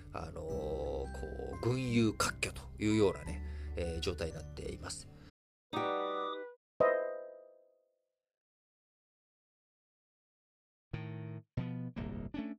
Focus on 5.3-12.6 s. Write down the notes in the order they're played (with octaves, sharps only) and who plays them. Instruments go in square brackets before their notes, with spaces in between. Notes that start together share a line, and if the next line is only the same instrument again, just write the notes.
[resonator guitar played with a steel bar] G3 F#4 [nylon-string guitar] D#4 G4 [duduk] B4 [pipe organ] D6 D#6
[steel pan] B4 C5 D#5 E5
[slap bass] A2 D#3
B2 F3 B3
D1 G1 C2 A#3
A3 C#4 D4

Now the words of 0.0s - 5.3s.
あのーこう、群雄割拠というようなね、えー状態になっています。